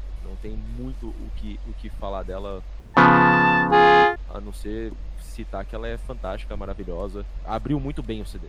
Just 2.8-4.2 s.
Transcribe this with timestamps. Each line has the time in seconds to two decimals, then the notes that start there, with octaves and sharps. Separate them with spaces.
2.97 C#3 F3 B3 A5
3.72 F4 G#4